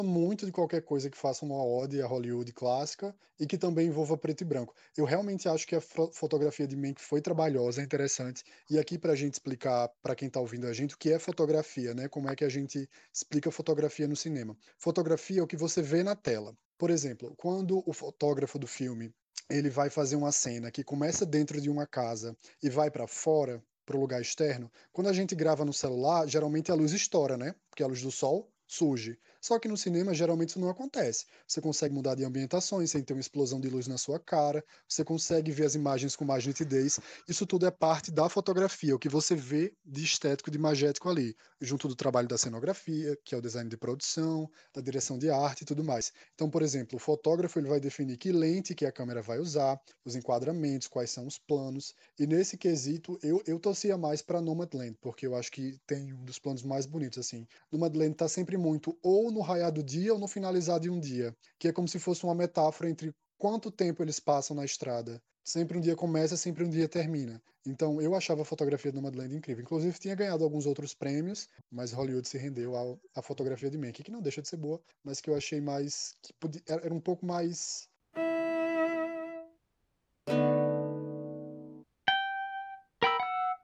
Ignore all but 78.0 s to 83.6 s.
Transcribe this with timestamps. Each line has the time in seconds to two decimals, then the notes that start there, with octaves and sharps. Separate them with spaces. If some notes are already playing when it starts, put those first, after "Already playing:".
78.17 E4 E5
80.27 D3 A3 B3 D#4
82.08 G5
83.03 A#4 G5 B5 E6
83.20 F#5 E6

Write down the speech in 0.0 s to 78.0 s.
muito de qualquer coisa que faça uma ode à Hollywood clássica e que também envolva preto e branco. Eu realmente acho que a fotografia de Mank foi trabalhosa, interessante. E aqui para a gente explicar para quem está ouvindo a gente o que é fotografia, né? Como é que a gente explica fotografia no cinema? Fotografia é o que você vê na tela. Por exemplo, quando o fotógrafo do filme ele vai fazer uma cena que começa dentro de uma casa e vai para fora, para o lugar externo. Quando a gente grava no celular, geralmente a luz estoura, né? Porque a luz do sol surge. Só que no cinema geralmente isso não acontece. Você consegue mudar de ambientações sem ter uma explosão de luz na sua cara, você consegue ver as imagens com mais nitidez. Isso tudo é parte da fotografia, o que você vê de estético, de magético ali, junto do trabalho da cenografia, que é o design de produção, da direção de arte e tudo mais. Então, por exemplo, o fotógrafo ele vai definir que lente que a câmera vai usar, os enquadramentos, quais são os planos. E nesse quesito, eu, eu torcia mais para Nomadland, porque eu acho que tem um dos planos mais bonitos assim. Nomadland está sempre muito ou no raiar do dia ou no finalizar de um dia, que é como se fosse uma metáfora entre quanto tempo eles passam na estrada. Sempre um dia começa, sempre um dia termina. Então eu achava a fotografia do Nomadland incrível. Inclusive tinha ganhado alguns outros prêmios, mas Hollywood se rendeu à, fotografia de Mank, que não deixa de ser boa, mas que eu achei mais que podia, era um pouco mais